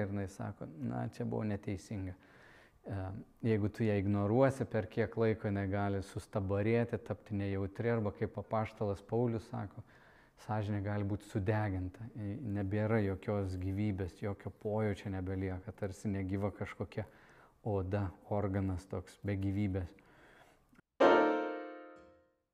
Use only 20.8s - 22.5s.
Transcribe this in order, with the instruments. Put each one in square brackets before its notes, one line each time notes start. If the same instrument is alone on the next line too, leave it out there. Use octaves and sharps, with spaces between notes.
[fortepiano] D#4 F4 A4 A#4 C5 D5